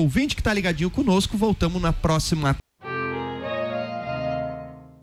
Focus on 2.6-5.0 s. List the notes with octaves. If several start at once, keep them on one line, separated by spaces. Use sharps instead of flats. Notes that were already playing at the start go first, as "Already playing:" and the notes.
F2 C3 F3 G#3 G4 A4
G#4 A#4
A#2 F3 G#3 C#5 D#5
D#5 F5
D2 C3 D#3 D#5 F5